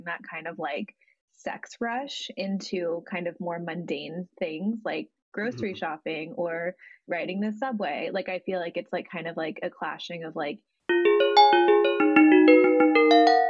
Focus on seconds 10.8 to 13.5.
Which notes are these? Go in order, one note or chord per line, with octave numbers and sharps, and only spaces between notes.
F4
G#4
C#5
G#5
F4
G#4
C#5
D#4
D#4
F#4
B4
D#4
D#4
A#4
F5
F#5